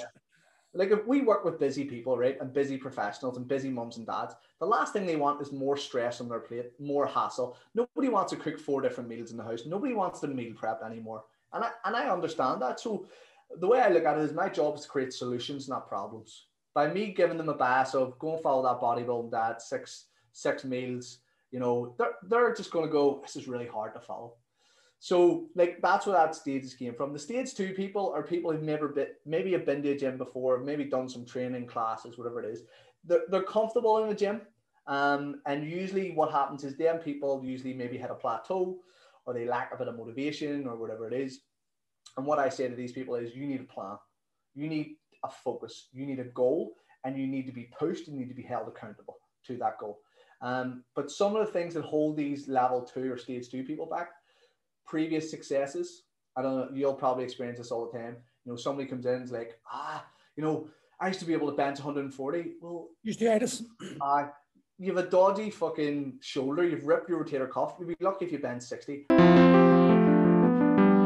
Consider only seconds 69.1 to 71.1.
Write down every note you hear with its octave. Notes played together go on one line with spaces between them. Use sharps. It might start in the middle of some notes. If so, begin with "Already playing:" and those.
Already playing: C4 E4
F3
C4
G4
F3
A3
D4
F3
B3
D4
G3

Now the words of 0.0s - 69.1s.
Yeah. Like if we work with busy people, right, and busy professionals and busy mums and dads, the last thing they want is more stress on their plate, more hassle. Nobody wants to cook four different meals in the house. Nobody wants to meal prep anymore. And I and I understand that. So the way I look at it is my job is to create solutions, not problems by me giving them a bass of go and follow that bodybuilding dad six six meals, you know, they're they're just going to go. This is really hard to follow. So like that's where that stage came from. The stage two people are people who've never been maybe have been to a gym before, maybe done some training classes, whatever it is. They're, they're comfortable in the gym. Um, and usually what happens is them people usually maybe hit a plateau or they lack a bit of motivation or whatever it is. And what I say to these people is you need a plan. You need a focus. You need a goal and you need to be pushed and need to be held accountable to that goal. Um, but some of the things that hold these level two or stage two people back, previous successes, I don't know, you'll probably experience this all the time. You know, somebody comes in and is like, ah, you know, I used to be able to bench 140. Well, used to this. Uh, you have a dodgy fucking shoulder. You've ripped your rotator cuff. You'd be lucky if you bench 60.